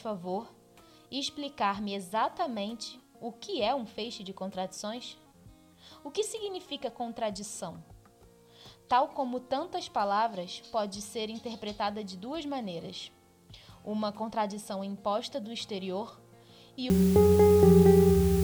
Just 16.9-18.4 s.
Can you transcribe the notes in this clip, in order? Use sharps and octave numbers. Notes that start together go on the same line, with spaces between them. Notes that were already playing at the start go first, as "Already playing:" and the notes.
Already playing: E2 F#3 G4
F2 G#4
G#4
F3 G4
G4
D2